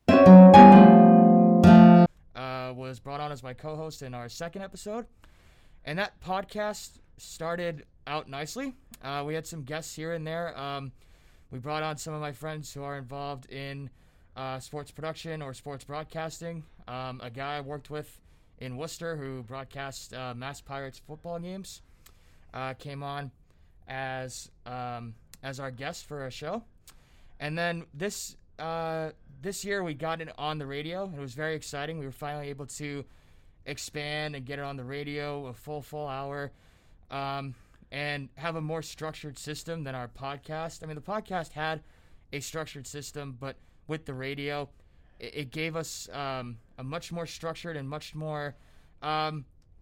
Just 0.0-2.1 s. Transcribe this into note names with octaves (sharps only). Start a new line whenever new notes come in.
C4 C#4 F#4 E5
F#3
E3 G3 B3 G#5
F3 A3
F3 A3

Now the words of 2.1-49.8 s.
uh, was brought on as my co host in our second episode. And that podcast started out nicely. Uh, we had some guests here and there. Um, we brought on some of my friends who are involved in uh, sports production or sports broadcasting. Um, a guy I worked with in Worcester who broadcasts uh, Mass Pirates football games uh, came on as um, as our guest for a show, and then this uh, this year we got it on the radio. It was very exciting. We were finally able to expand and get it on the radio a full full hour, um, and have a more structured system than our podcast. I mean, the podcast had a structured system, but with the radio, it, it gave us um, a much more structured and much more, um,